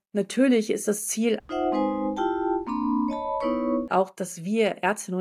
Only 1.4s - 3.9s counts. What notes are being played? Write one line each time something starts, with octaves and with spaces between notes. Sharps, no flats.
D#4 F4 C5 E5 F#5
G#3 C4 D#4 B4 C5 G#5
E4 F4 G4 G5 A5
A#3 C4 D4 B5
C#5 D#5 A5 B5
B3 D#4 E4 B4 C#5 C#6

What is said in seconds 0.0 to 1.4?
Natürlich ist das Ziel